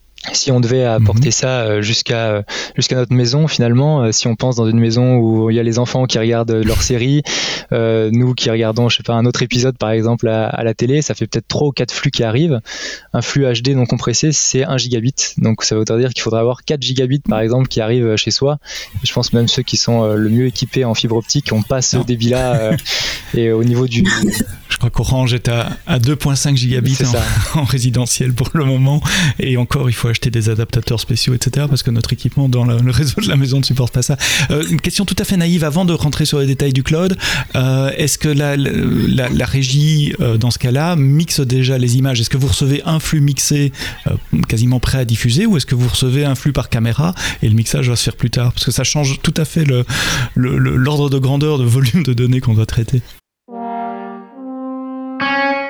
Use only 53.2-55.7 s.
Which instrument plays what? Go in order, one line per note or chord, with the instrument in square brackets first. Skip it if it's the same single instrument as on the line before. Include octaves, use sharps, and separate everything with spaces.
[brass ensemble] G3 A#3
C4
[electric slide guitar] C#4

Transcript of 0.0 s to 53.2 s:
si on devait apporter mhm. ça euh, jusqu'à euh, jusqu'à notre maison finalement euh, si on pense dans une maison où il y a les enfants qui regardent leur série nous qui regardons je sais pas un autre épisode par exemple à, la télé ça fait peut-être trois ou quatre flux qui arrivent. Un flux HD non compressé c'est 1 gigabit. Donc ça veut dire qu'il faudrait avoir 4 gigabits par exemple qui arrivent chez soi. Je pense même ceux qui sont le mieux équipés en fibre optique on passe ce débit là et au niveau du je crois qu'Orange est à, à 2.5 gigabits en, en résidentiel pour le moment. Et encore il faut acheter des adaptateurs spéciaux, etc. Parce que notre équipement dans le, réseau de la maison ne supporte pas ça. Euh, une question tout à fait naïve avant de rentrer sur les détails du cloud. Euh, est-ce que la, la, régie, euh, dans ce cas-là, mixe déjà les images? Est-ce que vous recevez un flux mixé quasiment prêt à diffuser ou est-ce que vous recevez un flux par caméra et le mixage va se faire plus tard? Parce que ça change tout à fait l'ordre de grandeur, de volume de données qu'on doit traiter.